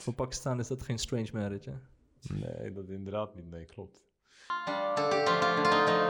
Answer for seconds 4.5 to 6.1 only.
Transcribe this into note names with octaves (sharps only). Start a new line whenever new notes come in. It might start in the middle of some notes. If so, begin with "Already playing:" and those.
Already playing: F4
G3 D4
D3 A4
G4
F3 A3 F4
F4
D3
F4
D#4
F3 A3 D#4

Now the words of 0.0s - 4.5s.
Voor Pakistan is dat geen strange marriage, hè? Nee, dat inderdaad niet. Nee, klopt.